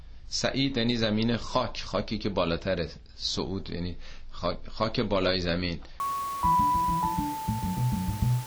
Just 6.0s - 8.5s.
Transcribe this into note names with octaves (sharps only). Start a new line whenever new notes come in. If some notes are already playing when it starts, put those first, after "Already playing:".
Already playing: C#6
E3 B5
D3
E3
E3
E3 A5
D3
A2
F#2
B2
F#2
G#2
B2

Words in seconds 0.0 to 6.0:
سعید یعنی زمین خاک خاکی که بالاتر سعود یعنی خاک, خاک بالای زمین